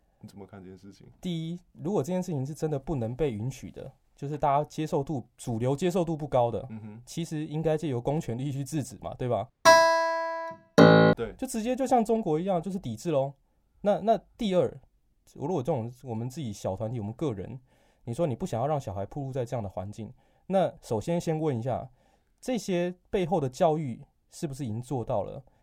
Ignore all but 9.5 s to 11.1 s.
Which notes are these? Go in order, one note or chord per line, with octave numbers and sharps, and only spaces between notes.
E4
A1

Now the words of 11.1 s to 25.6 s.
对，就直接就像中国一样，就是抵制喽。那那第二，如果这种我们自己小团体，我们个人，你说你不想要让小孩暴露在这样的环境，那首先先问一下，这些背后的教育是不是已经做到了